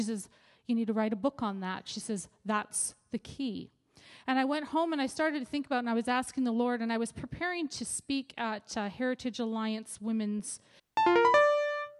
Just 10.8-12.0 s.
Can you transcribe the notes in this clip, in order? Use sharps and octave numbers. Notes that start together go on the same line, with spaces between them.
A5
F4
A#4
B5
D5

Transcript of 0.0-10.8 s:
says, You need to write a book on that. She says, That's the key. And I went home and I started to think about and I was asking the Lord and I was preparing to speak at uh, Heritage Alliance Women's